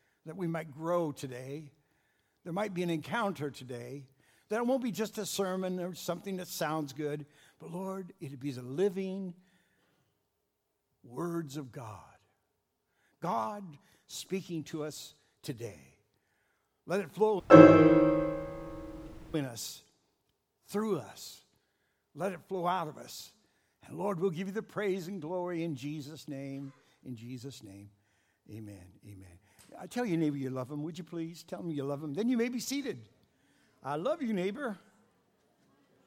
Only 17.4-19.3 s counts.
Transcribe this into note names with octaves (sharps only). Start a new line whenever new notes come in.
D#3 E3 C5 C#5 E6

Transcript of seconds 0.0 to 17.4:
that we might grow today, there might be an encounter today, that it won't be just a sermon or something that sounds good, but Lord, it'd be the living words of God. God speaking to us today. Let it flow